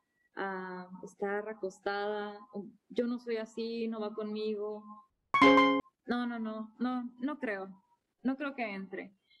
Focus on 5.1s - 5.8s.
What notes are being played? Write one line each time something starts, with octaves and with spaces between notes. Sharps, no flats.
C#6
C#4 G#4 C5 C6
C6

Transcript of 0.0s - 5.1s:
a estar acostada, yo no soy así, no va conmigo,